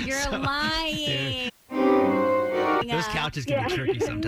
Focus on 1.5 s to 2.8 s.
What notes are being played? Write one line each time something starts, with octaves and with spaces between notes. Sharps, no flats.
C4 C#4 D#4 G4 B4
G2 F#4 C5
D#4 F#4 G4 A4 A#4 D5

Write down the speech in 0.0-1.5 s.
You're lying.